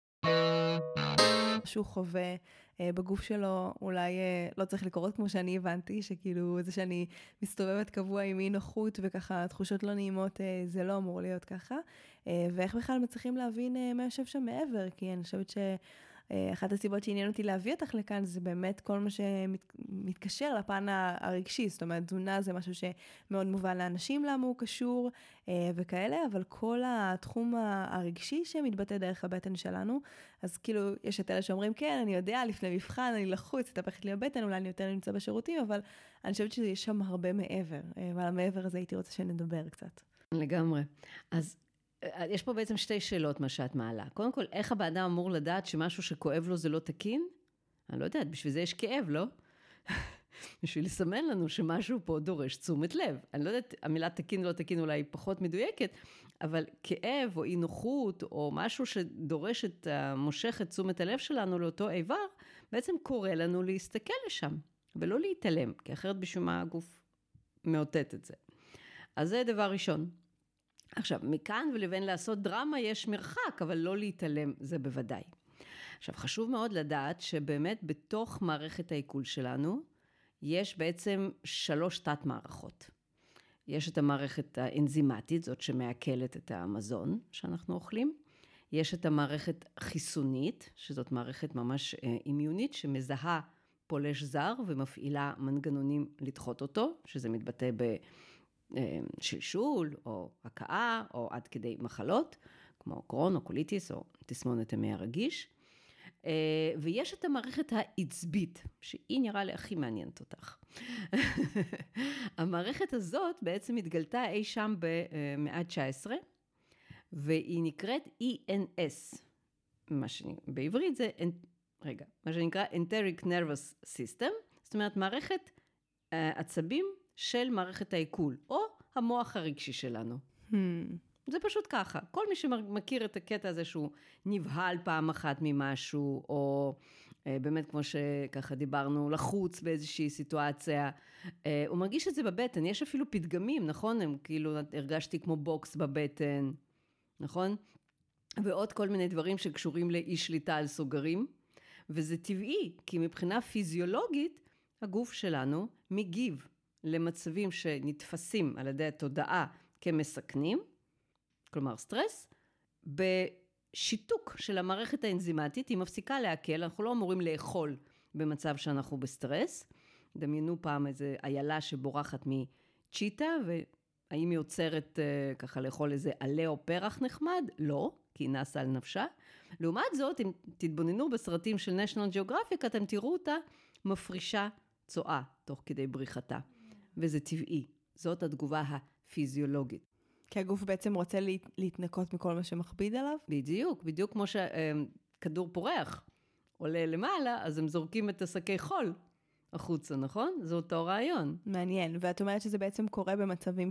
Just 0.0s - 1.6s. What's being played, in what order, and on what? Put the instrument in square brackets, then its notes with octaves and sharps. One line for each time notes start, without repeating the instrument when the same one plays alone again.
[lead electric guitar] E3 [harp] B4 D#5 C#6
[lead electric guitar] D2
[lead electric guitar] A3 [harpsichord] D#4 G#4 C5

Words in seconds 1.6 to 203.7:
שהוא חווה אה, בגוף שלו אולי אה, לא צריך לקרות כמו שאני הבנתי, שכאילו זה שאני מסתובבת קבוע עם אי נוחות וככה תחושות לא נעימות, אה, זה לא אמור להיות ככה. ואיך בכלל מצליחים להבין מה יושב שם מעבר, כי אני חושבת ש... אה, אחת הסיבות שעניין אותי להביא אותך לכאן זה באמת כל מה שמתקשר לפן הרגשי, זאת אומרת תזונה זה משהו שמאוד מובן לאנשים למה הוא קשור אה, וכאלה, אבל כל התחום הרגשי שמתבטא דרך הבטן שלנו, אז כאילו יש את אלה שאומרים כן, אני יודע, לפני מבחן אני לחוץ, התהפכת לי הבטן, אולי אני יותר נמצא בשירותים, אבל אני חושבת שיש שם הרבה מעבר, אה, ועל המעבר הזה הייתי רוצה שנדבר קצת. לגמרי. אז יש פה בעצם שתי שאלות, מה שאת מעלה. קודם כל, איך הבן אדם אמור לדעת שמשהו שכואב לו זה לא תקין? אני לא יודעת, בשביל זה יש כאב, לא? בשביל לסמן לנו שמשהו פה דורש תשומת לב. אני לא יודעת, המילה תקין לא תקין אולי פחות מדויקת, אבל כאב או אי נוחות או משהו שדורש את, מושך את תשומת הלב שלנו לאותו איבר, בעצם קורא לנו להסתכל לשם, ולא להתעלם, כי אחרת בשביל מה הגוף מאותת את זה. אז זה דבר ראשון. עכשיו, מכאן ולבין לעשות דרמה יש מרחק, אבל לא להתעלם, זה בוודאי. עכשיו, חשוב מאוד לדעת שבאמת בתוך מערכת העיכול שלנו, יש בעצם שלוש תת-מערכות. יש את המערכת האנזימטית, זאת שמעכלת את המזון שאנחנו אוכלים. יש את המערכת החיסונית, שזאת מערכת ממש אה, אימיונית, שמזהה פולש זר ומפעילה מנגנונים לדחות אותו, שזה מתבטא בשלשול, אה, או הקאה, או עד כדי מחלות, כמו קרון או קוליטיס, או תסמונת המעי הרגיש. אה, ויש את המערכת העצבית, שהיא נראה לי הכי מעניינת אותך. המערכת הזאת בעצם התגלתה אי שם במאה ה-19, והיא נקראת ENS, מה שבעברית זה, רגע, מה שנקרא Enteric Nervous System, זאת אומרת מערכת אה, עצבים של מערכת העיכול, או המוח הרגשי שלנו. Hmm. זה פשוט ככה. כל מי שמכיר את הקטע הזה שהוא נבהל פעם אחת ממשהו, או אה, באמת, כמו שככה דיברנו, לחוץ באיזושהי סיטואציה, אה, הוא מרגיש את זה בבטן. יש אפילו פתגמים, נכון? הם כאילו, הרגשתי כמו בוקס בבטן, נכון? ועוד כל מיני דברים שקשורים לאי שליטה על סוגרים. וזה טבעי, כי מבחינה פיזיולוגית, הגוף שלנו מגיב למצבים שנתפסים על ידי התודעה כמסכנים, כלומר סטרס, בשיתוק של המערכת האנזימטית, היא מפסיקה לעכל, אנחנו לא אמורים לאכול במצב שאנחנו בסטרס. דמיינו פעם איזה איילה שבורחת מצ'יטה, והאם היא עוצרת אה, ככה לאכול איזה עלה או פרח נחמד? לא, כי היא נסה על נפשה. לעומת זאת, אם תתבוננו בסרטים של national geographic, אתם תראו אותה מפרישה צואה תוך כדי בריחתה. וזה טבעי, זאת התגובה הפיזיולוגית. כי הגוף בעצם רוצה להת, להתנקות מכל מה שמכביד עליו? בדיוק, בדיוק כמו שכדור פורח עולה למעלה, אז הם זורקים את השקי חול החוצה, נכון? זה אותו רעיון. מעניין. ואת אומרת שזה בעצם קורה במצבים